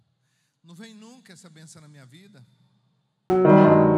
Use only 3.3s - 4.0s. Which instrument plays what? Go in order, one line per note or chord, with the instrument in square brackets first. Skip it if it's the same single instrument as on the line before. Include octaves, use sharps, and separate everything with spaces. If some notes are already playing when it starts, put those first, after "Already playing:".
Already playing: [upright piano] F#3
[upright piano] D#3 [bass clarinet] G3
[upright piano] G2 [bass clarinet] G#3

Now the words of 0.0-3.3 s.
Não vem nunca essa benção na minha vida.